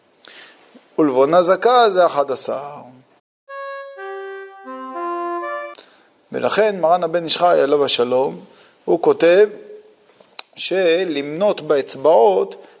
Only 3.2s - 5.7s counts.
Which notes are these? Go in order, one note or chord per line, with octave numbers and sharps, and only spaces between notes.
C#5
G4
C4
F4
D5